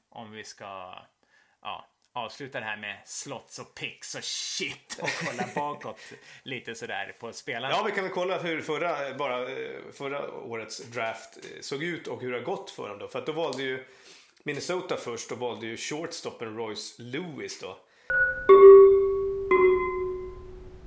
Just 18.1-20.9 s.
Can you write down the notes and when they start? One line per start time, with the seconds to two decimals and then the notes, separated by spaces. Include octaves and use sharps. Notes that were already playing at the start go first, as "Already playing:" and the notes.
Already playing: C5
18.49 G4
19.51 F#4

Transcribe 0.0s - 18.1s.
Om vi ska ja, avsluta det här med slots och picks och shit och kolla bakåt lite sådär på spelarna. Ja, vi kan väl kolla hur förra, bara, eh, förra årets draft såg ut och hur det har gått för dem då. För att då valde ju Minnesota först och valde ju shortstoppen Royce Lewis då.